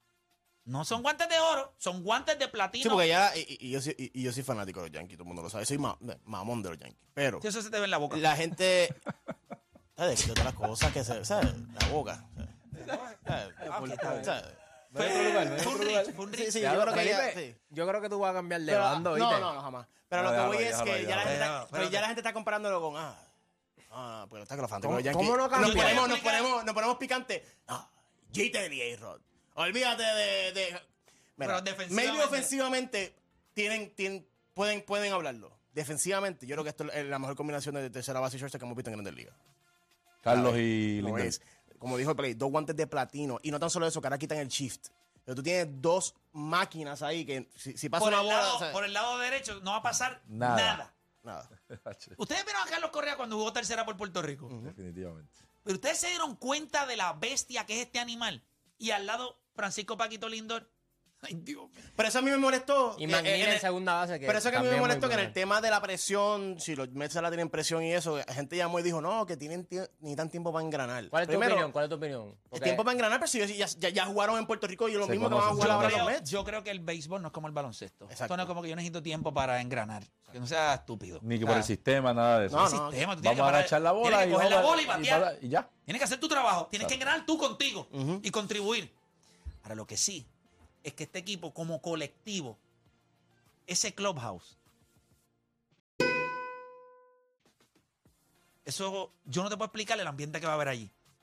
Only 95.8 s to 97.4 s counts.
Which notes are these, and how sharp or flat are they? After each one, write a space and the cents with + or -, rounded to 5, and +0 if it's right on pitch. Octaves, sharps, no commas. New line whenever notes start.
B4 +25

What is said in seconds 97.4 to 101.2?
eso yo no te puedo explicar el ambiente que va a haber allí.